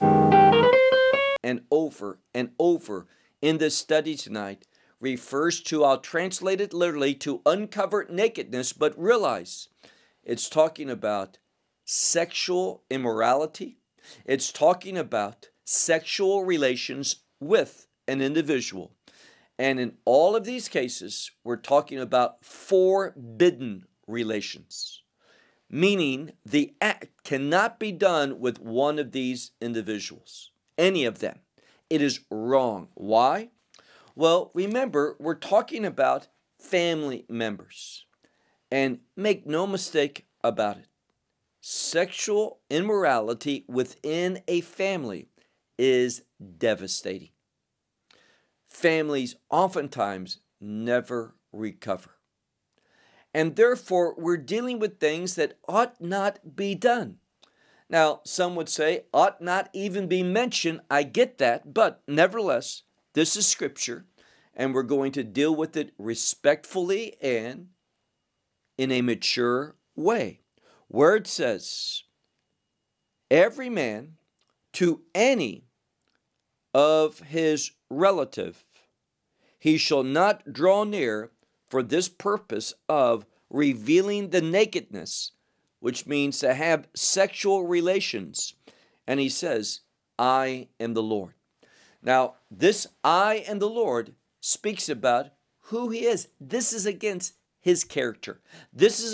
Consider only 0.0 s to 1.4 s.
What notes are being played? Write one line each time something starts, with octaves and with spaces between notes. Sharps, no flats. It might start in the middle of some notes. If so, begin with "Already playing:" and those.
Already playing: F#2 D#3 G#3 B3 G4
G4
A#4
B4
C5
C5
C#5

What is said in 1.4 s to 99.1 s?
and over and over in this study tonight, refers to, I'll translate it literally, to uncover nakedness, but realize it's talking about sexual immorality, it's talking about sexual relations with an individual. And in all of these cases, we're talking about forbidden relations, meaning the act cannot be done with one of these individuals, any of them. It is wrong. Why? Well, remember, we're talking about family members. And make no mistake about it sexual immorality within a family is devastating families oftentimes never recover. And therefore, we're dealing with things that ought not be done. Now, some would say, ought not even be mentioned. I get that, but nevertheless, this is scripture, and we're going to deal with it respectfully and in a mature way. Word says, every man to any of his relative. He shall not draw near for this purpose of revealing the nakedness, which means to have sexual relations. And he says, I am the Lord. Now, this I am the Lord speaks about who he is. This is against his character. This is